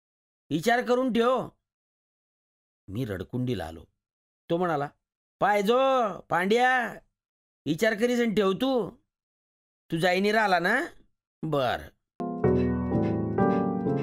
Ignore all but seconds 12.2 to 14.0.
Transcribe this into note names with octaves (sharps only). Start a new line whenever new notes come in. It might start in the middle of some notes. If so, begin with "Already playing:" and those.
Already playing: F3 G#3 B3 F4
E2 B2 F#3 B3 F#4
A2 E3 G3 C4
D3 F#3 G3 A#3 C#4 G4
C#3 F3 A3 C4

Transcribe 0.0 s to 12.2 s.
विचार करून ठेव. मी रडकुंडीला आलो. तो म्हणाला पाय जो पांड्या. विचार करीस आणि ठेव तू. तू जाईनी राहिला ना? बर.